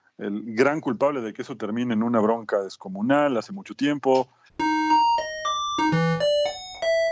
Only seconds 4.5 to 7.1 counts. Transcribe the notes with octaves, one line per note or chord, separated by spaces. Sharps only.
D#4
A#5
D#5
D6
D#4
E3
D5
F#5
E5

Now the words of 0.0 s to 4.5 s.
el gran culpable de que eso termine en una bronca descomunal hace mucho tiempo,